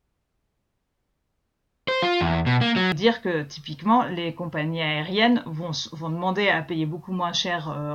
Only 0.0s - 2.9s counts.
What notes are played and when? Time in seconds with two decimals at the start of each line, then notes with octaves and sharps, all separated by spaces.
1.88 C5
2.02 F4
2.21 E2
2.46 B2
2.61 A#3
2.76 F#3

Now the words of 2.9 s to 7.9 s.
dire que typiquement les compagnies aériennes vont, vont demander à payer beaucoup moins cher euh,